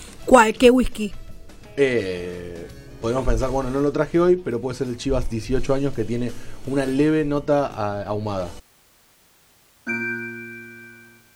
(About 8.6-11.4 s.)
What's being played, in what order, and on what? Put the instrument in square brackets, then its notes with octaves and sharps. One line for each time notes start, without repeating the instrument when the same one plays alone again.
[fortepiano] A#2 [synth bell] F#6 G6 D7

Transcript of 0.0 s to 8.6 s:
¿Cuál? ¿Qué whisky? Eh, podemos pensar, bueno, no lo traje hoy, pero puede ser el Chivas 18 años que tiene una leve nota ah, ahumada.